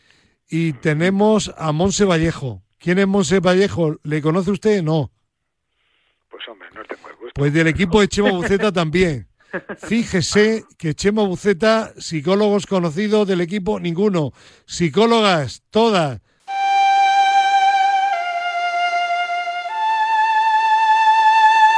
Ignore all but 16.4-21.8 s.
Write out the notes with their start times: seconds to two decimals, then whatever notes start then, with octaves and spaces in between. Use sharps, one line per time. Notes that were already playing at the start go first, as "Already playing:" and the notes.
16.53 G5
18.13 F5
19.74 A5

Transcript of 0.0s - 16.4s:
y tenemos a Monse Vallejo. ¿Quién es Monse Vallejo? ¿Le conoce usted? No. Pues hombre, no tengo el gusto. Pues del equipo de Chema Buceta también. Fíjese que Chema Buceta, psicólogos conocidos del equipo, ninguno. Psicólogas, todas.